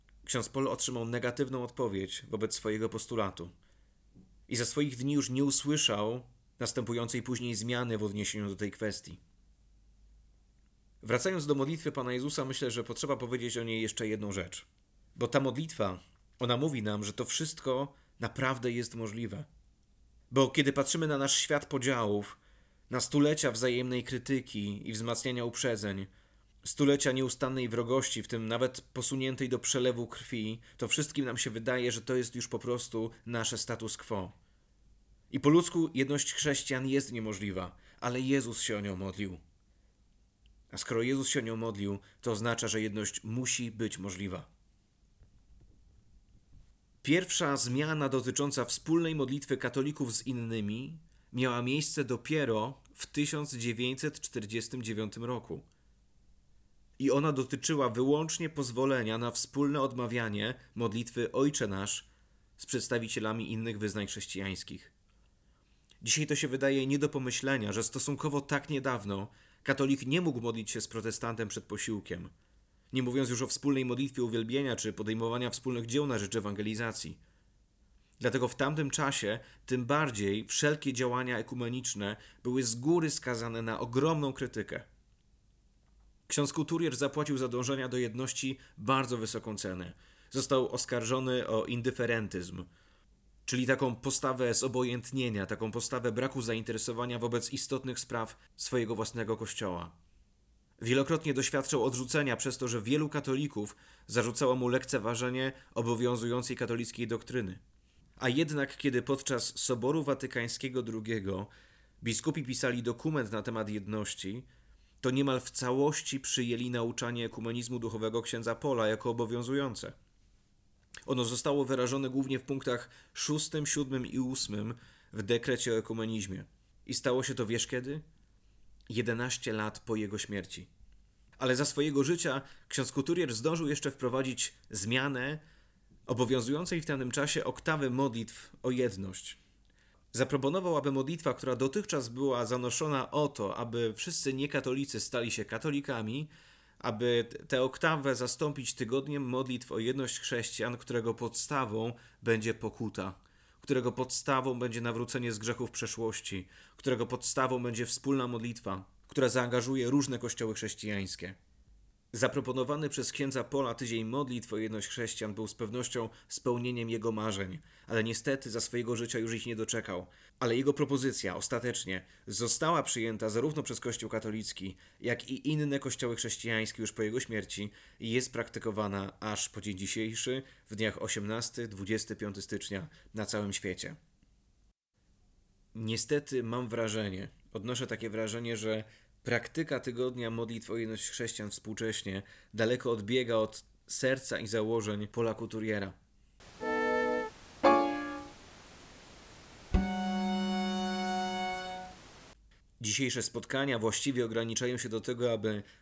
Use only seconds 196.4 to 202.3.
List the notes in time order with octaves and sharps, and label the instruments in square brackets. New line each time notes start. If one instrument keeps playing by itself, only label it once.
[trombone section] B3 D#4 [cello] A4
[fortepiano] D4 F4 C#5 G#5 C#6 D6
[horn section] F#3 F#5 [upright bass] G3